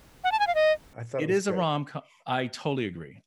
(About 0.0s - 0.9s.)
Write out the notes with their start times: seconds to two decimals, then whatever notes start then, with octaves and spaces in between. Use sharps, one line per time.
0.24 F#5
0.32 A5
0.39 G#5
0.47 F5
0.55 D#5